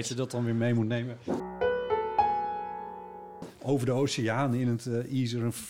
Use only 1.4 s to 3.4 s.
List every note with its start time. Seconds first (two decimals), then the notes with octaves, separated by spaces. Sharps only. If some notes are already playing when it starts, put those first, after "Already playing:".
Already playing: B1 F#3
1.61 B4
1.90 A4
2.18 G#5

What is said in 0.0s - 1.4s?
dat je dat dan weer mee moet nemen